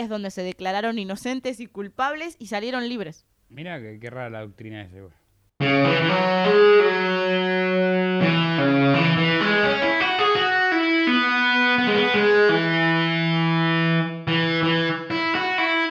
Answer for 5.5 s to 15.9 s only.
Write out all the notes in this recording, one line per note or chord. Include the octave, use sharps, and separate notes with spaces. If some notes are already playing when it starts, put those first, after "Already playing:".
C#3
E3
E3
F#3
G#3
F#3
E3
C#3
E3
E3
G#3
C#4
E4
F#4
G#4
F#4
E4
B3
B3
G#3
B3
G#3
E3
E3
E3
E4
F#4
E4